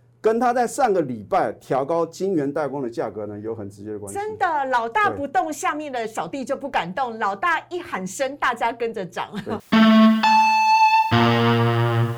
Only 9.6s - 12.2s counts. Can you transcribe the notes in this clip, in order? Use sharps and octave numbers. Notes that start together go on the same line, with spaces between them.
A3
A5
A#2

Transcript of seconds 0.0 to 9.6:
跟他在上个礼拜调高晶圆代工的价格呢，有很直接的关系。真的，老大不动，下面的小弟就不敢动。老大一喊声，大家跟着涨。